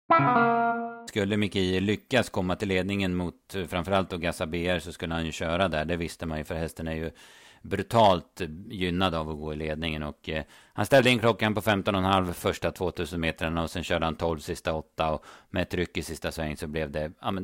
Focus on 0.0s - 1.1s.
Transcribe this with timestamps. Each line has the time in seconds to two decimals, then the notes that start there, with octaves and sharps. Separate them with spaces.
0.10 E4
0.19 C#3
0.27 B3
0.36 A#3